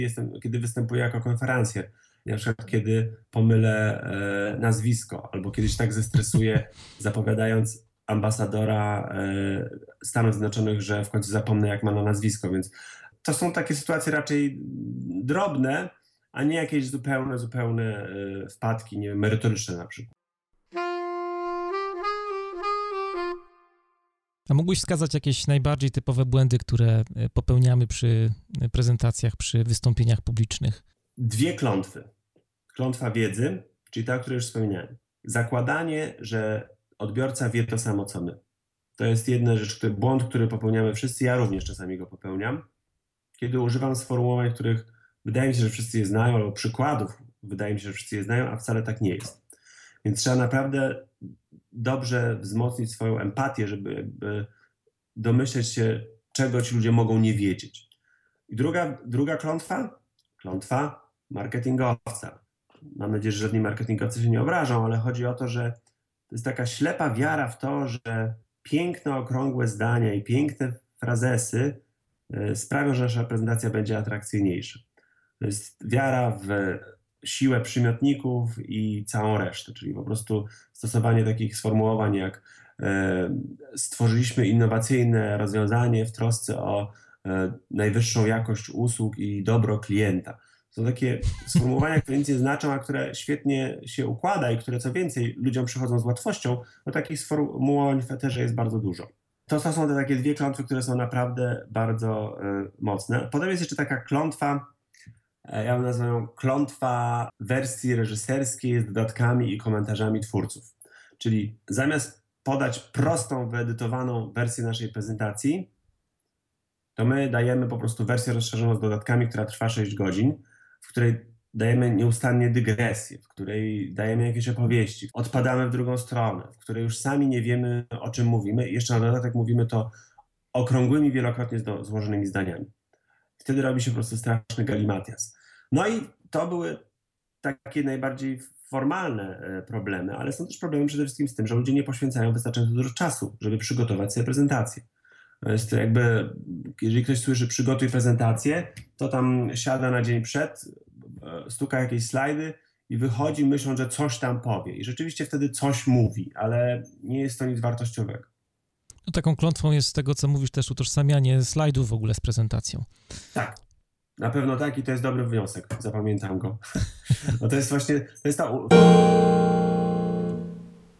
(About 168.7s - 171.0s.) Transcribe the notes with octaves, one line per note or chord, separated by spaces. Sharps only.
A#1 F2 G#3 A#4 G5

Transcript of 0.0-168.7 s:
jestem, kiedy występuję jako konferencję. Na przykład, kiedy pomylę e, nazwisko, albo kiedyś tak zestresuję, zapowiadając ambasadora e, Stanów Zjednoczonych, że w końcu zapomnę, jak ma na nazwisko. Więc to są takie sytuacje raczej drobne, a nie jakieś zupełne, zupełne e, wpadki, nie wiem, merytoryczne na przykład. A mógłbyś wskazać jakieś najbardziej typowe błędy, które e, popełniamy przy e, prezentacjach, przy wystąpieniach publicznych? Dwie klątwy. Klątwa wiedzy, czyli ta, o której już wspomniałem. Zakładanie, że odbiorca wie to samo, co my. To jest jedna rzecz, który, błąd, który popełniamy wszyscy. Ja również czasami go popełniam. Kiedy używam sformułowań, których Wydaje mi się, że wszyscy je znają, albo przykładów wydaje mi się, że wszyscy je znają, a wcale tak nie jest. Więc trzeba naprawdę dobrze wzmocnić swoją empatię, żeby domyśleć się, czego ci ludzie mogą nie wiedzieć. I druga, druga klątwa, klątwa marketingowca. Mam nadzieję, że żadni marketingowcy się nie obrażą, ale chodzi o to, że to jest taka ślepa wiara w to, że piękne, okrągłe zdania i piękne frazesy e, sprawią, że nasza prezentacja będzie atrakcyjniejsza. To jest wiara w siłę przymiotników i całą resztę, czyli po prostu stosowanie takich sformułowań jak e, stworzyliśmy innowacyjne rozwiązanie w trosce o e, najwyższą jakość usług i dobro klienta. Są takie sformułowania, które nic nie znaczą, a które świetnie się układa i które co więcej ludziom przychodzą z łatwością, bo takich sformułowań w Eterze jest bardzo dużo. To, to są te takie dwie klątwy, które są naprawdę bardzo y, mocne. Potem jest jeszcze taka klątwa ja bym nazwał ją klątwa wersji reżyserskiej z dodatkami i komentarzami twórców. Czyli zamiast podać prostą, wyedytowaną wersję naszej prezentacji, to my dajemy po prostu wersję rozszerzoną z dodatkami, która trwa 6 godzin, w której dajemy nieustannie dygresję, w której dajemy jakieś opowieści, odpadamy w drugą stronę, w której już sami nie wiemy, o czym mówimy. Jeszcze na dodatek mówimy to okrągłymi, wielokrotnie złożonymi zdaniami. Wtedy robi się po prostu straszny galimatias. No i to były takie najbardziej formalne e, problemy, ale są też problemy przede wszystkim z tym, że ludzie nie poświęcają wystarczająco dużo czasu, żeby przygotować sobie prezentację. To jest jakby, jeżeli ktoś słyszy przygotuj prezentację, to tam siada na dzień przed, e, stuka jakieś slajdy i wychodzi myśląc, że coś tam powie. I rzeczywiście wtedy coś mówi, ale nie jest to nic wartościowego. No, taką klątwą jest z tego, co mówisz, też utożsamianie slajdów w ogóle z prezentacją. Tak, na pewno tak i to jest dobry wniosek, zapamiętam go. No to jest właśnie, to jest ta